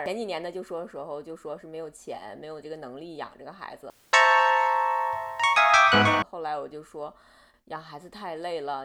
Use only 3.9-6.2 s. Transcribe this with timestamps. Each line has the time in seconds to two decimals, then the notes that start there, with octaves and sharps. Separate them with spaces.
4.13 C5 E5 A5 A#5 C#6
5.40 A#5 C#6
5.56 E5 F5 G#5 D#6
5.74 E5 G5 D6
5.92 G#2 B3 F#6
6.05 D#4 C#6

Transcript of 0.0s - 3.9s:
前几年呢就说时候就说是没有钱，没有这个能力养这个孩子。